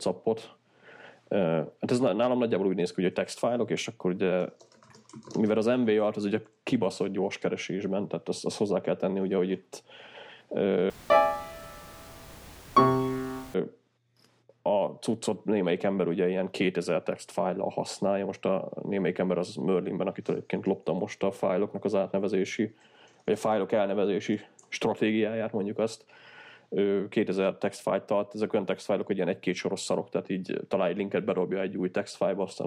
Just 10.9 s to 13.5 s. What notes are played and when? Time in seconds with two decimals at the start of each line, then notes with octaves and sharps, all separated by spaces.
11.10 D5 E5 G#5
12.77 C3 C#6